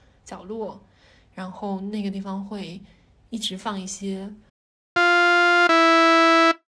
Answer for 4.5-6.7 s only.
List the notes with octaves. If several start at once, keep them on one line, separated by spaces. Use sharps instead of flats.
F4
E4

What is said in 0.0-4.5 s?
角落，然后那个地方会一直放一些